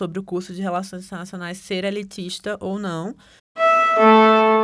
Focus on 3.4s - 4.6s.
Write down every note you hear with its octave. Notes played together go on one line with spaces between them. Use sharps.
E5
A3 A4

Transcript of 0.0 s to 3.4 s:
sobre o curso de Relações Internacionais ser elitista ou não.